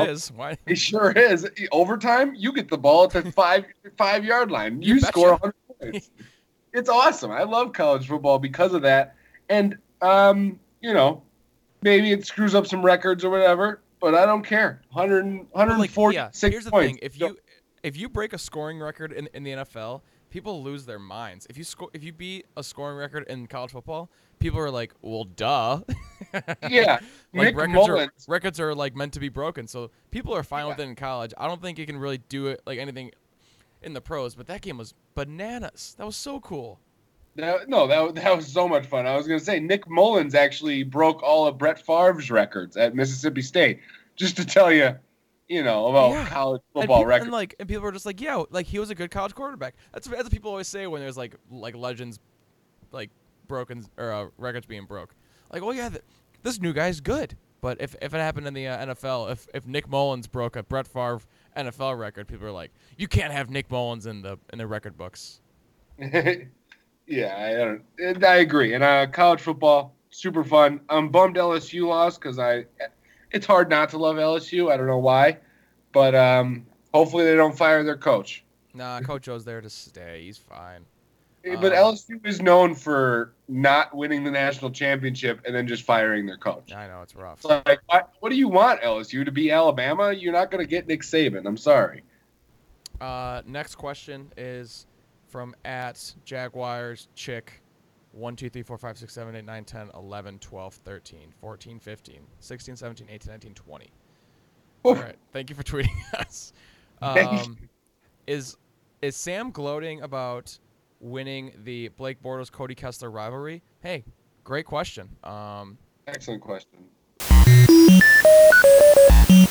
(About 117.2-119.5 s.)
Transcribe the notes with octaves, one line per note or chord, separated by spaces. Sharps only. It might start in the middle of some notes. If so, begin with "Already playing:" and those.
B1
B2
E4
F#3
A6
D#5
F#6
C#5
D5
C#5
A1
F#3